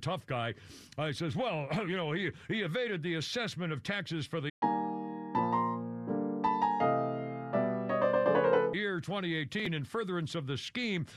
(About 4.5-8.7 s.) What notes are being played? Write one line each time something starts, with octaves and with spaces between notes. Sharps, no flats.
D#3 G3 A#3 G#5 A#5
A#2 F3 A#3 A5 B5
A#5 C6
D3 G3 A#3
A5 B5
G#5 A#5
C3 E3 A3 D#5 F5
B2 G3 B3 D5 E5
C#5 D#5
C5 D5
C5 D5
C#3 F3 A3 C5 D5
B4 C#5
A#4 C5
A4 B4